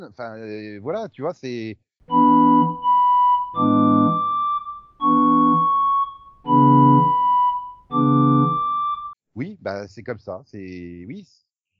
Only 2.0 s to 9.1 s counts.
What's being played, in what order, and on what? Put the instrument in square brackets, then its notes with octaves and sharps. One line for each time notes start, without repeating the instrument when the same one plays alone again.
[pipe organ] E3 B3 D4 B5
B5
A2 E3 G#3 B3 D4 D6
E3 B3 D4 C#6
C#3 E3 B3 D4 B5
C#3 E3 B3 D4 D6